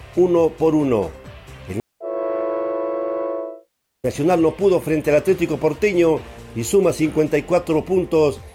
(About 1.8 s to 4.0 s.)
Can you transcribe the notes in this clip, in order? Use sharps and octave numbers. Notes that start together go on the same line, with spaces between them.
E4 F4 A4 B4 C#5 E5